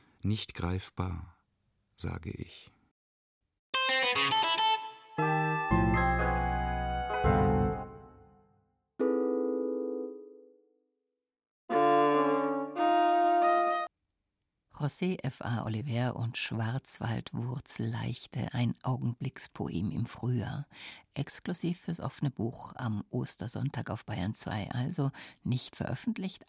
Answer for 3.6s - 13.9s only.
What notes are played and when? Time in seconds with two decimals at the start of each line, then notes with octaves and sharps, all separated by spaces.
3.74 C5
3.89 C4
4.03 B3
4.16 C#3
4.32 A4
4.43 E4
4.58 A4
5.18 D#3 G4 E5 A5
5.71 B1 A2 F3 C6
5.94 C4 D#5 G#6 C7
6.19 G#3 B3 C#4 F#5
7.10 G#3 B4
7.24 G#1 C#2 G2 B2 C4 A4 F5
8.99 C4 D#4 E4 G#4 A4 B4
11.70 D3 F4
12.14 C#4
12.77 D#4 F4
13.42 D#5